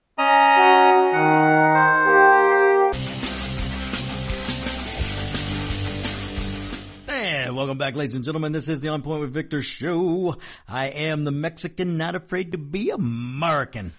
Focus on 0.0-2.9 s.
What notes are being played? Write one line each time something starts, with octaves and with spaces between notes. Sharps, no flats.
C#4 D#5 A#5
F#4
D#3 F#5
C5
A#3 G4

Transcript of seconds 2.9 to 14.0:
And welcome back, ladies and gentlemen. This is the On Point with Victor show. I am the Mexican not afraid to be American.